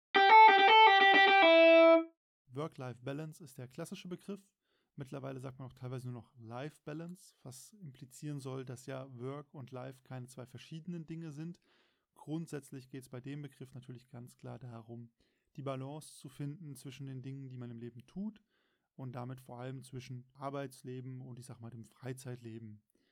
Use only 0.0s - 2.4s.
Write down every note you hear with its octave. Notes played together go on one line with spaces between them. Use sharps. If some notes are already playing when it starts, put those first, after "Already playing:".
G4
A4
G4
G4
A4
G4
G4
G4
G4
E4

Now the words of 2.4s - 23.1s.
Work-Life-Balance ist der klassische Begriff. Mittlerweile sagt man auch teilweise nur noch Life-Balance, was implizieren soll, dass ja Work und Life keine zwei verschiedenen Dinge sind. Grundsätzlich geht es bei dem Begriff natürlich ganz klar darum, die Balance zu finden zwischen den Dingen, die man im Leben tut und damit vor allem zwischen Arbeitsleben und ich sag mal dem Freizeitleben,